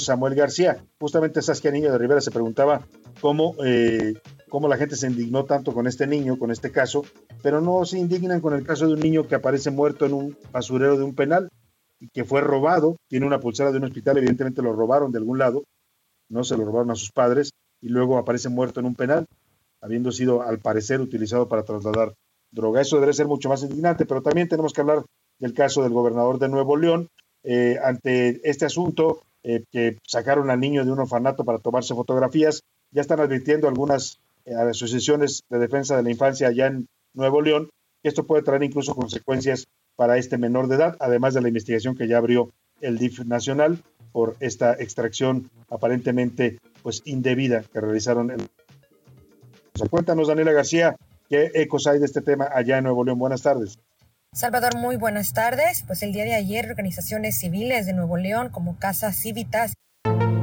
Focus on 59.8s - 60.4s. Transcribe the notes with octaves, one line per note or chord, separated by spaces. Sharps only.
A2 F3 A4
A#4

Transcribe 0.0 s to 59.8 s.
Samuel García. Justamente Saskia Niño de Rivera se preguntaba cómo, eh, cómo la gente se indignó tanto con este niño, con este caso, pero no se indignan con el caso de un niño que aparece muerto en un basurero de un penal y que fue robado, tiene una pulsera de un hospital, evidentemente lo robaron de algún lado, no se lo robaron a sus padres, y luego aparece muerto en un penal, habiendo sido al parecer utilizado para trasladar droga. Eso debe ser mucho más indignante, pero también tenemos que hablar del caso del gobernador de Nuevo León. Eh, ante este asunto, eh, que sacaron al niño de un orfanato para tomarse fotografías, ya están advirtiendo algunas eh, asociaciones de defensa de la infancia allá en Nuevo León que esto puede traer incluso consecuencias para este menor de edad, además de la investigación que ya abrió el DIF nacional por esta extracción aparentemente pues indebida que realizaron. El... Cuéntanos, Daniela García, qué ecos hay de este tema allá en Nuevo León. Buenas tardes. Salvador, muy buenas tardes. Pues el día de ayer, organizaciones civiles de Nuevo León, como Casa Civitas